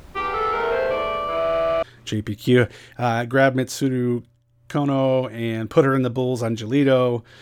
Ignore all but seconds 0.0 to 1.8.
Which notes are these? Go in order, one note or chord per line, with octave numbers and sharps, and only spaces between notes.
E2 G4
A4
A3 A#4
C5
E2 D5
E3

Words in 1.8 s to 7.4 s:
JPQ, uh, grabbed Mitsuru Konno and put her in the bulls on Jolito.